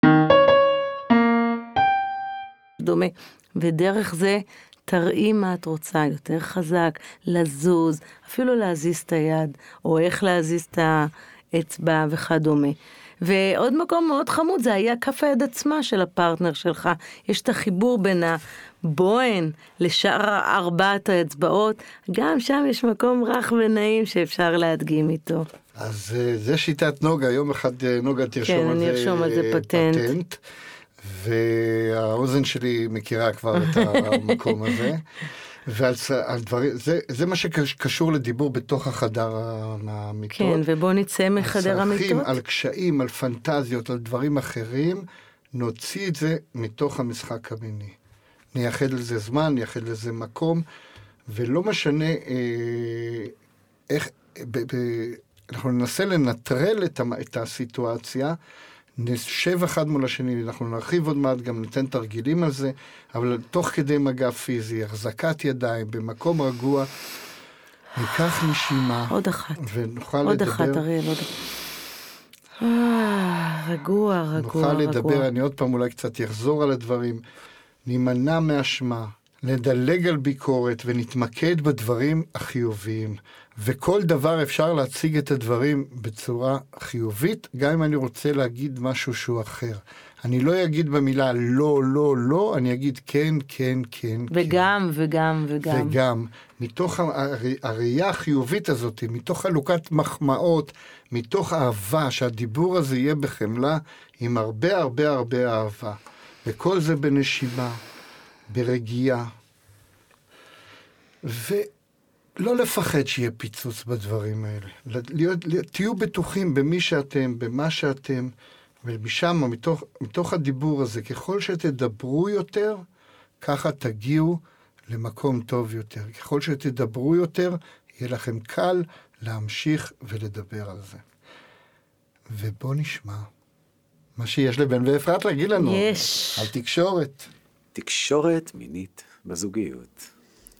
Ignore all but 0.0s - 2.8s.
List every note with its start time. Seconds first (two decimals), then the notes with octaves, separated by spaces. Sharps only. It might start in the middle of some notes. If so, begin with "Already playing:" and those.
0.03 D#3
0.30 C#5
0.48 C#5
1.10 A#3
1.76 G5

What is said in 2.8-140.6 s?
דומה. ודרך זה תראי מה את רוצה, יותר חזק, לזוז, אפילו להזיז את היד, או איך להזיז את האצבע וכדומה. ועוד מקום מאוד חמוד זה היה כף היד עצמה של הפרטנר שלך. יש את החיבור בין הבוהן לשאר ארבעת האצבעות, גם שם יש מקום רך ונעים שאפשר להדגים איתו. אז אה, זה שיטת נוגה, יום אחד אה, נוגה תרשום כן, על אני זה על זה פטנט. פטנט. והאוזן שלי מכירה כבר את המקום הזה. ועל על דברים, זה, זה מה שקשור לדיבור בתוך החדר המיטות. כן, ובוא נצא מחדר על המיטות. צרכים, על קשיים, על פנטזיות, על דברים אחרים, נוציא את זה מתוך המשחק המיני. נייחד לזה זמן, נייחד לזה מקום, ולא משנה אה, איך, ב, ב, אנחנו ננסה לנטרל את, את הסיטואציה, נשב אחד מול השני, אנחנו נרחיב עוד מעט, גם ניתן תרגילים על זה, אבל תוך כדי מגע פיזי, החזקת ידיים, במקום רגוע, ניקח נשימה. עוד אחת. ונוכל עוד לדבר. אחת, אריאל, עוד אחת. אה, רגוע, רגוע, נוכל לדבר, רגוע. אני עוד פעם אולי קצת אחזור על הדברים. נימנע מאשמה, נדלג על ביקורת ונתמקד בדברים החיוביים. וכל דבר אפשר להציג את הדברים בצורה חיובית, גם אם אני רוצה להגיד משהו שהוא אחר. אני לא אגיד במילה לא, לא, לא, אני אגיד כן, כן, כן, וגם, וגם, כן. וגם. וגם, מתוך הר- הראייה החיובית הזאת, מתוך חלוקת מחמאות, מתוך אהבה, שהדיבור הזה יהיה בחמלה, עם הרבה הרבה הרבה אהבה. וכל זה בנשימה, ברגיעה. ולא לפחד שיהיה פיצוץ בדברים האלה. להיות, להיות, תהיו בטוחים במי שאתם, במה שאתם, ומשם, מתוך, מתוך הדיבור הזה, ככל שתדברו יותר, ככה תגיעו למקום טוב יותר. ככל שתדברו יותר, יהיה לכם קל להמשיך ולדבר על זה. ובואו נשמע מה שיש לבן ואפרת להגיד לנו. יש. על תקשורת. תקשורת מינית בזוגיות.